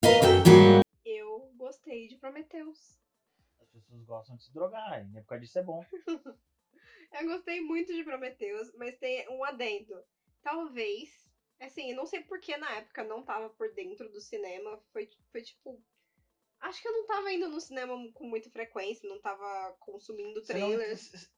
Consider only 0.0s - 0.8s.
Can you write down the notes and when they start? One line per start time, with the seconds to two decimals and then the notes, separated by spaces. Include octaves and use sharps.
0.03 A#4 B4 D#5 F5
0.22 F#2 F#3 A4 G5
0.45 G#2 F#3 G3 A#3 F#4